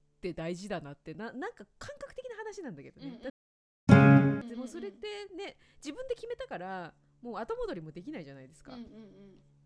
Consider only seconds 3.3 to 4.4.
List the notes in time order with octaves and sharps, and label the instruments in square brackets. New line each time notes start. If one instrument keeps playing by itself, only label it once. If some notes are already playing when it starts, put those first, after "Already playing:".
[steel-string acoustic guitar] C#3 G#3 C#4